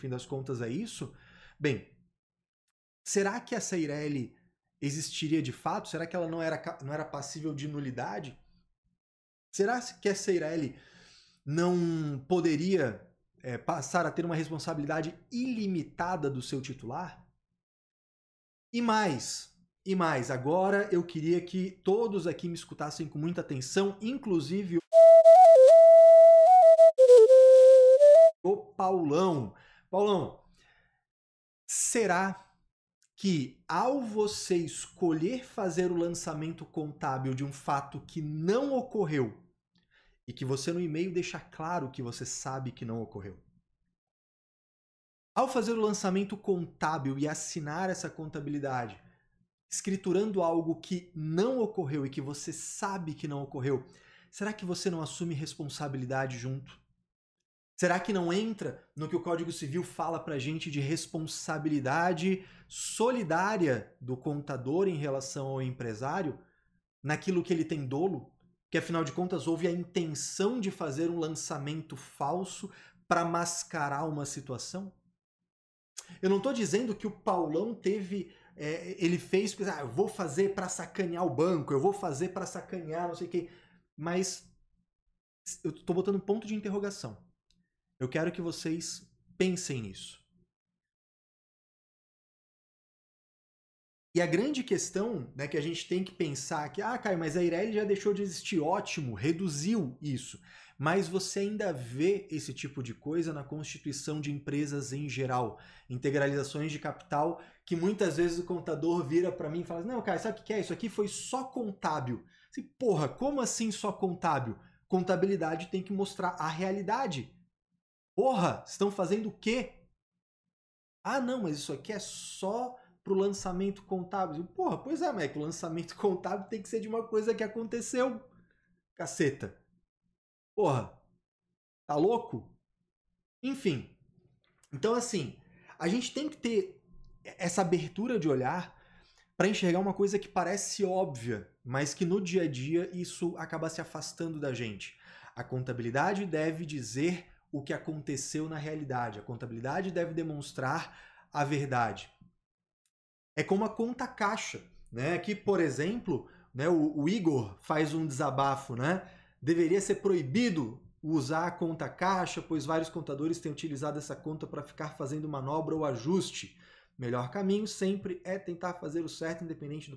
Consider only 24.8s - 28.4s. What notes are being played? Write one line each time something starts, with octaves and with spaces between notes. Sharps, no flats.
E5
E5
F#5
E5
C5
E5
F#5
E5
E5
C5
B4
A4
C5
D5
E5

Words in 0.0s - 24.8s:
fim das contas é isso, bem, Será que essa Eireli existiria de fato? Será que ela não era, não era passível de nulidade? Será que essa Eireli não poderia é, passar a ter uma responsabilidade ilimitada do seu titular? E mais, e mais, agora eu queria que todos aqui me escutassem com muita atenção, inclusive